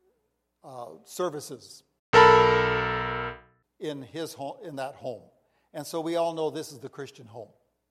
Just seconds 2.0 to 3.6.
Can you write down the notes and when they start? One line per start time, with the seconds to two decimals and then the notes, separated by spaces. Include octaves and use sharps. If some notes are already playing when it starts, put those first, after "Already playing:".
2.13 B1 A4 A#4 A5 B5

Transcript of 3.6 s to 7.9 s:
in his home in that home. And so we all know this is the Christian home.